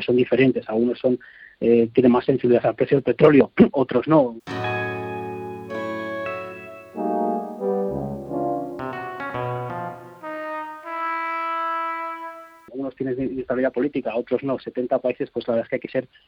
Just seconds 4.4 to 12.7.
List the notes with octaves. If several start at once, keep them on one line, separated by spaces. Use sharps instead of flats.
F#2 A2 F#4 D#5 F#5
G#5
A3 E4 C#5
F#4 E5
G3 A3 A#3 D#4 F#4 G#4
G3 B3
C#2
E3 C#4 D4 F4
C3
F#4
C#4
B2
F3
D#4
E4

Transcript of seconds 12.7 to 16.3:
Unos tienen inestabilidad política, otros no. 70 países, pues la verdad es que hay que ser